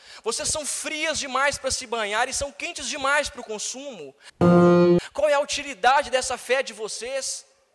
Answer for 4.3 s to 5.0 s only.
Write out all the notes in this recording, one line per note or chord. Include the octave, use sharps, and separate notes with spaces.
F3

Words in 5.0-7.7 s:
Qual é a utilidade dessa fé de vocês?